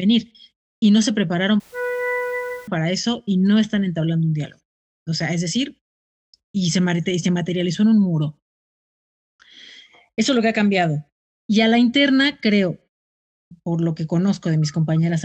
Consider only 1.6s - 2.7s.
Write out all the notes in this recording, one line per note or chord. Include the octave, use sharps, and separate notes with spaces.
B4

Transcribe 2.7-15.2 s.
para eso y no están entablando un diálogo. O sea, es decir, y se materializó en un muro. Eso es lo que ha cambiado. Y a la interna, creo, por lo que conozco de mis compañeras